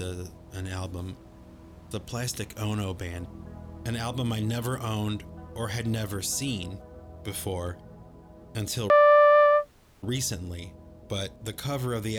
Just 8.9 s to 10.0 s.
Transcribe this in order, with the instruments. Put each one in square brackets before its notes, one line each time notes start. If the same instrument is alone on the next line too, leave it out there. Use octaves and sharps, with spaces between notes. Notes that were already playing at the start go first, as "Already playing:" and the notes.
Already playing: [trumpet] D5